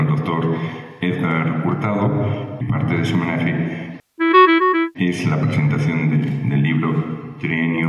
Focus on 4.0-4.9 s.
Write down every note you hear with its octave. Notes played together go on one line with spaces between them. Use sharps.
E4
F#4
E4
F#4
E4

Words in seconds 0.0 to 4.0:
el doctor Edgar Hurtado. Parte de ese homenaje